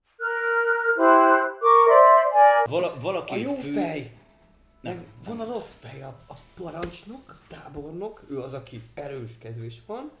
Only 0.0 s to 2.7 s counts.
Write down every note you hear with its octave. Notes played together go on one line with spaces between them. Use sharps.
A#4 F6 F#6
E4 G4 C5 F#6
A#4 C#6 D6
C5 D5 E5 C6
A#4 D5 G#5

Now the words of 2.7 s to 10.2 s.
vala, valaki a jó fő... fej! Nem, Meg van a rossz fej, a, a parancsnok, tábornok, ő az, aki erős kezű is van,